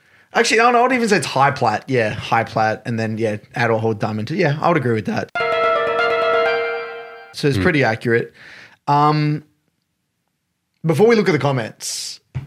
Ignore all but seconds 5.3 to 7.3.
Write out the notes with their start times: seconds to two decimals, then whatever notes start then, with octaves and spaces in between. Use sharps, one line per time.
5.35 F5
5.40 A#4 E5
5.52 E5
5.64 A#4 E5
5.76 D5
5.87 A#4 E5
5.99 F5
6.10 A#4 E5
6.22 E5
6.33 A#4 F5
6.46 G5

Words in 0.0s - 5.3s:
actually, no, no, I would even say it's high plat, yeah, high plat, and then yeah, add or hold diamond, yeah, I would agree with that.